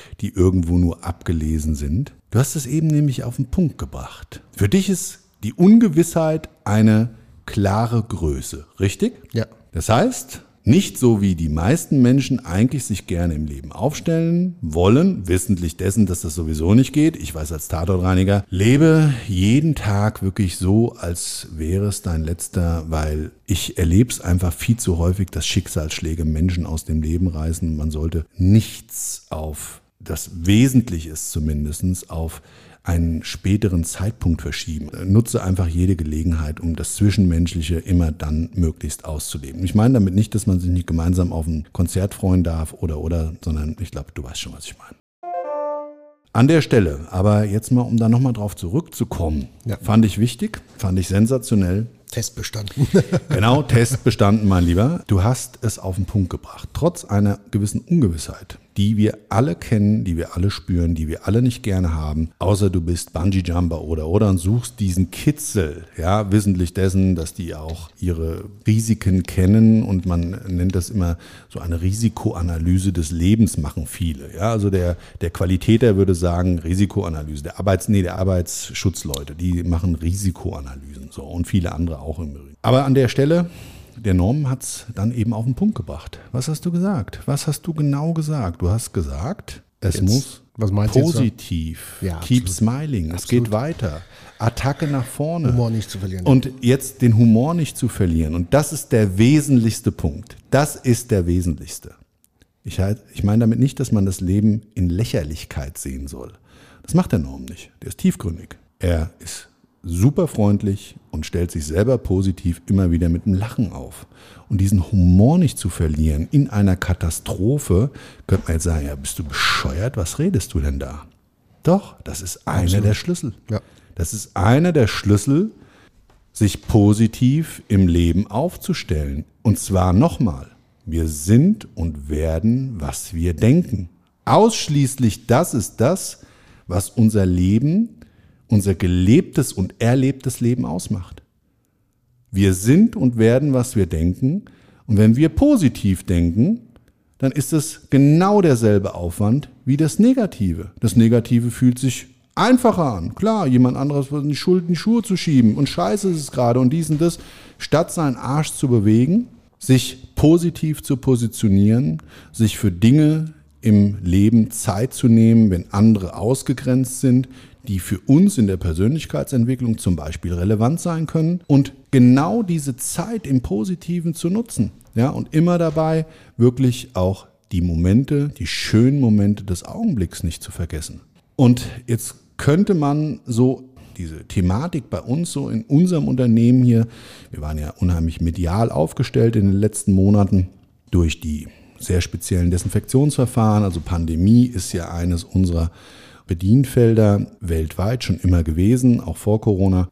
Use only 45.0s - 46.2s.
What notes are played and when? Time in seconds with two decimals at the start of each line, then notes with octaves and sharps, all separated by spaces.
45.23 F4
45.34 C5
45.44 D4